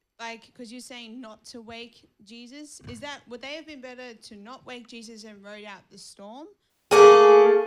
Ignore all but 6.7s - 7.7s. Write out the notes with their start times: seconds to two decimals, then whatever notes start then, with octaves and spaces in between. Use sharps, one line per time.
6.91 A3 A#3 G#4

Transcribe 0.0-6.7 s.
like, because you're saying not to wake Jesus, is that would they have been better to not wake Jesus and rode out the storm?